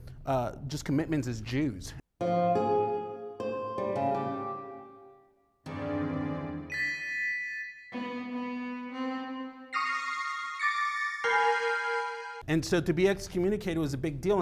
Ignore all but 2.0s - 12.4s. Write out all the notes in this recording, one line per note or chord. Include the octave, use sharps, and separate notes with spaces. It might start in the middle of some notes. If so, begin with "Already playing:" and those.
F3
G#4
C5
G3
C#3
G4
E2 G2 D3 D#3 C4 G#4 D5
A6 B6 D#7
B3
B3
C4
C#6 D#6 F6 A#6 C7
D6 A6 A#6 C#7
A#4 G#5 B5 F6 G6 C7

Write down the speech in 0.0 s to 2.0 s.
uh, just commitments as Jews.